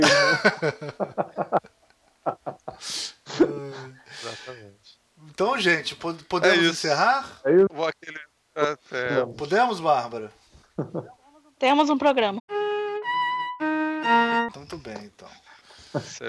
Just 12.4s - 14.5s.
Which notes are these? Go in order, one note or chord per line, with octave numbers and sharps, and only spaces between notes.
G#4
B5
D#4
A#3 A#5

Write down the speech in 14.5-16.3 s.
Então, Muito bem, então. excelente.